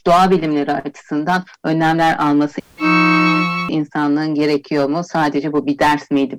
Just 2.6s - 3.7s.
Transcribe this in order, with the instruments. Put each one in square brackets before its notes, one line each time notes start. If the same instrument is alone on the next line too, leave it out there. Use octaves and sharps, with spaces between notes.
[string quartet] F3 C#6 E6 [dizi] D#4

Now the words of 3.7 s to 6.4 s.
insanlığın gerekiyor mu? Sadece bu bir ders miydi